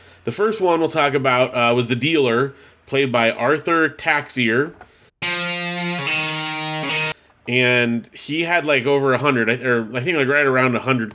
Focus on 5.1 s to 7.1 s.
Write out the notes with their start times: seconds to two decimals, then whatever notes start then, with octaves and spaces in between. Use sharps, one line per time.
5.23 F3
5.98 C#3
6.07 D#3
6.83 C#3
6.89 D#3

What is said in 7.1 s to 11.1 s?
and he had like over a hundred, or I think like right around a hundred